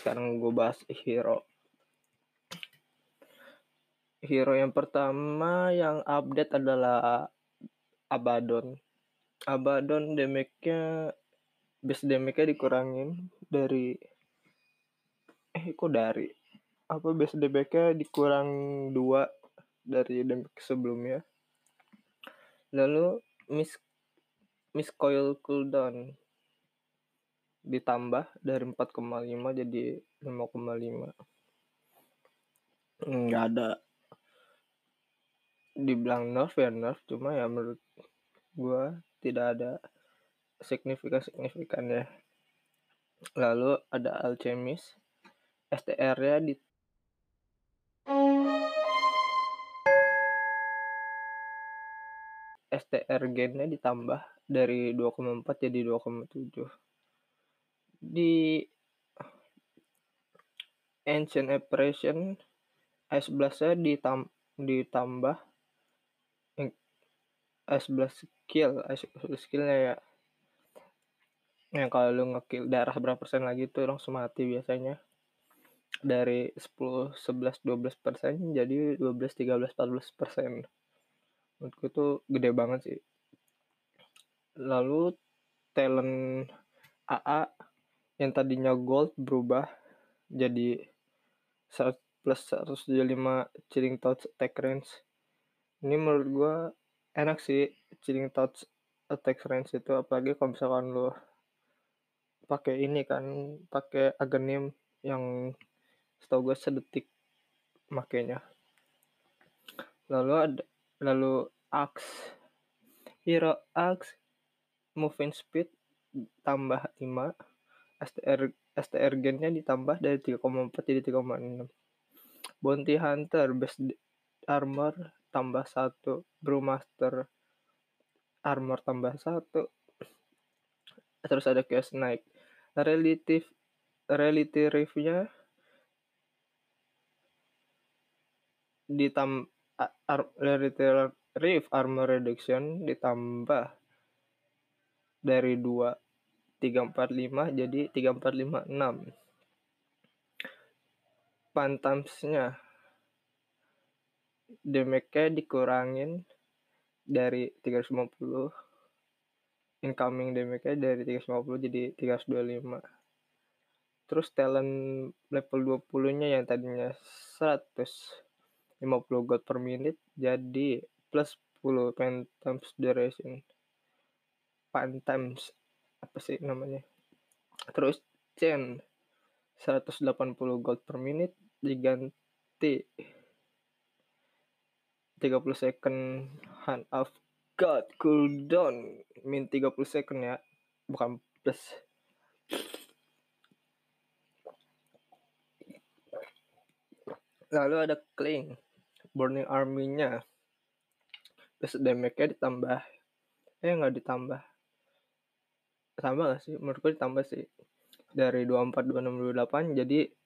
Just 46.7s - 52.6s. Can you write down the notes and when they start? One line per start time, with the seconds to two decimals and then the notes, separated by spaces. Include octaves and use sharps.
48.08 C#4
48.47 D#5
48.88 C6
49.86 C#5 A5 G#6 C7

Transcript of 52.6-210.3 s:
STR gennya ditambah dari 2,4 jadi 2,7 di Ancient Operation Ice Blast-nya ditam ditambah Ice Blast skill Ice Blast skillnya ya. Yang kalau lu ngekill darah berapa persen lagi tuh langsung mati biasanya. Dari 10, 11, 12 persen jadi 12, 13, 14 persen menurutku tuh gede banget sih. Lalu talent AA yang tadinya gold berubah jadi plus 175 chilling touch attack range. Ini menurut gua enak sih chilling touch attack range itu. Apalagi kalau misalkan lo pakai ini kan pakai aghanim yang setahu gue sedetik makainya. Lalu ada lalu Axe Hero Axe moving speed tambah 5 STR STR gennya ditambah dari 3,4 jadi 3,6 Bounty Hunter best armor tambah 1 Brewmaster armor tambah 1 terus ada Chaos Knight. Relative reality riff-nya ditam Reef Armor Reduction ditambah dari 2 345 jadi 3456 pantamsnya damage-nya dikurangin dari 350 incoming damage-nya dari 350 jadi 325 terus talent level 20 nya yang tadinya 100 50 gold per minute jadi plus 10 times duration. Times apa sih namanya? Terus chain 180 gold per minute diganti 30 second hand of god cooldown min 30 second ya bukan plus. Lalu ada cling Burning Army-nya. Terus damage-nya ditambah. Eh nggak ditambah. Tambah gak sih? Menurutku ditambah sih. Dari 24 26 28 jadi